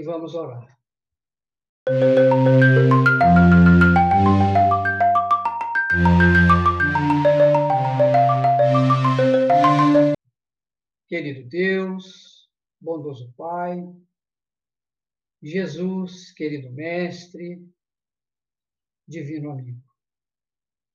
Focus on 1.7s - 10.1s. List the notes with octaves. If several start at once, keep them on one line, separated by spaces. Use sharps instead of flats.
C3 C5
C5
C5
C3 A#5
C5
G6
A#4
C6
F6
F2 F3 F5
F6
F6
F6
F6
G5
G2 G3 G5
C6
G5
F5
D6
G6
F5
D6
D6
A#5
A#5
G6
F2 F3 G6
A#5
G6
G6
D6
D6
D3 G6
A#5
A#5
D5
D5
A#5
C3 G5
A#5
D5
F5
D6
F5
C3 C4 D5
D6
D6
C6
C5
C5
D3 D4 F5
C6
C6
D5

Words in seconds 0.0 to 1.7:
vamos orar.